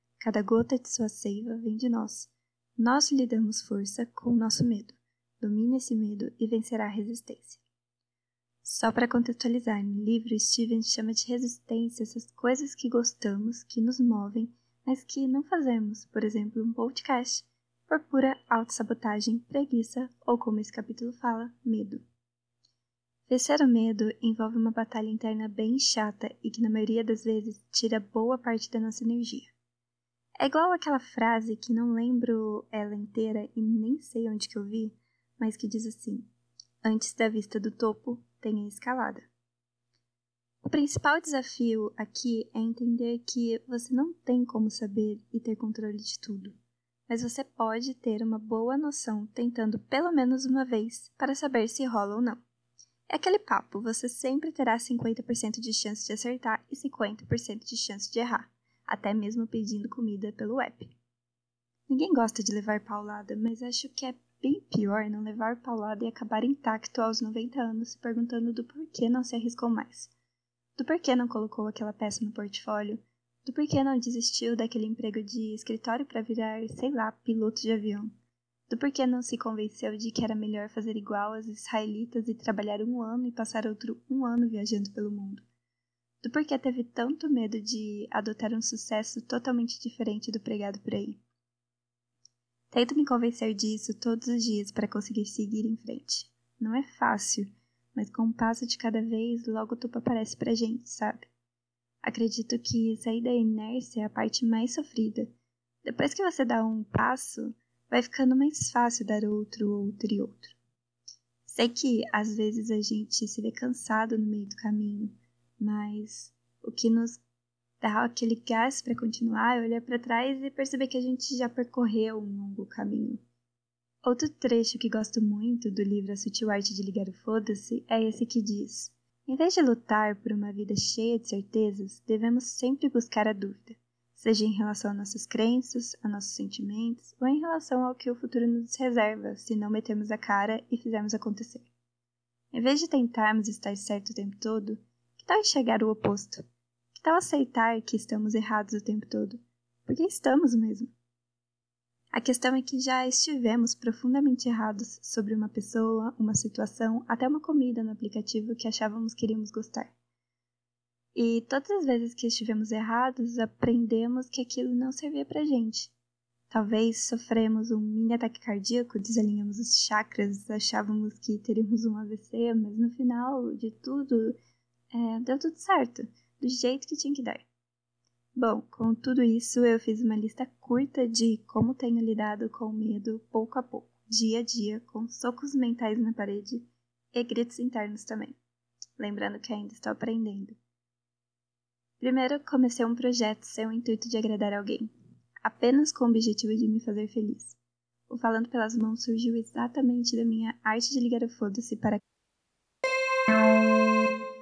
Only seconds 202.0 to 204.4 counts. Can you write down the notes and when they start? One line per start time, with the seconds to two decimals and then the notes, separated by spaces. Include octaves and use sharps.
202.84 C5
203.28 A3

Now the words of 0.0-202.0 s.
Cada gota de sua seiva vem de nós. Nós lhe damos força com o nosso medo. Domine esse medo e vencerá a resistência. Só para contextualizar, no livro Steven chama de resistência essas coisas que gostamos, que nos movem, mas que não fazemos, por exemplo, um podcast por pura autossabotagem, preguiça ou, como esse capítulo fala, medo. Vencer o medo envolve uma batalha interna bem chata e que, na maioria das vezes, tira boa parte da nossa energia. É igual aquela frase que não lembro ela inteira e nem sei onde que eu vi, mas que diz assim: Antes da vista do topo, tem a escalada. O principal desafio aqui é entender que você não tem como saber e ter controle de tudo mas você pode ter uma boa noção tentando pelo menos uma vez para saber se rola ou não. É aquele papo, você sempre terá 50% de chance de acertar e 50% de chance de errar, até mesmo pedindo comida pelo app. Ninguém gosta de levar paulada, mas acho que é bem pior não levar paulada e acabar intacto aos 90 anos se perguntando do porquê não se arriscou mais. do porquê não colocou aquela peça no portfólio, do porquê não desistiu daquele emprego de escritório para virar, sei lá, piloto de avião, do porquê não se convenceu de que era melhor fazer igual aos israelitas e trabalhar um ano e passar outro um ano viajando pelo mundo, do porquê teve tanto medo de adotar um sucesso totalmente diferente do pregado por aí. Tento me convencer disso todos os dias para conseguir seguir em frente. Não é fácil, mas com um passo de cada vez, logo o aparece pra gente, sabe? Acredito que sair da inércia é a parte mais sofrida. Depois que você dá um passo, vai ficando mais fácil dar outro, outro e outro. Sei que às vezes a gente se vê cansado no meio do caminho, mas o que nos dá aquele gás para continuar é olhar para trás e perceber que a gente já percorreu um longo caminho. Outro trecho que gosto muito do livro A Sutil Arte de Ligar o Foda-se é esse que diz: Em vez de lutar por uma vida cheia de certezas, devemos sempre buscar a dúvida, seja em relação a nossas crenças, a nossos sentimentos, ou em relação ao que o futuro nos reserva se não metermos a cara e fizermos acontecer. Em vez de tentarmos estar certo o tempo todo, que tal enxergar o oposto? Que tal aceitar que estamos errados o tempo todo? Porque estamos mesmo. A questão é que já estivemos profundamente errados sobre uma pessoa, uma situação, até uma comida no aplicativo que achávamos que iríamos gostar. E todas as vezes que estivemos errados, aprendemos que aquilo não servia pra gente. Talvez sofremos um mini ataque cardíaco, desalinhamos os chakras, achávamos que teríamos um AVC, mas no final de tudo, é, deu tudo certo, do jeito que tinha que dar. Bom, com tudo isso, eu fiz uma lista curta de como tenho lidado com o medo pouco a pouco, dia a dia, com socos mentais na parede e gritos internos também. Lembrando que ainda estou aprendendo. Primeiro, comecei um projeto sem o intuito de agradar alguém, apenas com o objetivo de me fazer feliz. O Falando pelas Mãos surgiu exatamente da minha arte de ligar o foda-se para a